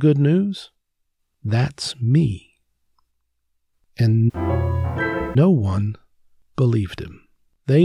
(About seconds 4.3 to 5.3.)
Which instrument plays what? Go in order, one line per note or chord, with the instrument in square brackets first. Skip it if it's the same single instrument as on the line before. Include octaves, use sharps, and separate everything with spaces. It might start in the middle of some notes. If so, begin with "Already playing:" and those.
[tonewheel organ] F2 [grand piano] F3 G3 E4
[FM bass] B2 [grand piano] C#5 B5
[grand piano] G1
[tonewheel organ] F3 A4 [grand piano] E4 G6 B6
[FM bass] C2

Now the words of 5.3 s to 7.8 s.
no one believed him. They